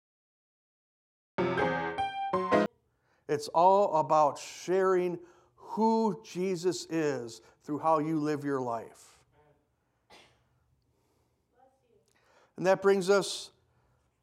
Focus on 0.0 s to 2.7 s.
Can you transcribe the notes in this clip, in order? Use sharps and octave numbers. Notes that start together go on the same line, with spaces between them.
F#2 C3 F3
E2 C4 G#4 G6
G5
F#3 C6
F3 G#3 D#4 F4 B4 E5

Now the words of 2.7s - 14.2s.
It's all about sharing who Jesus is through how you live your life. And that brings us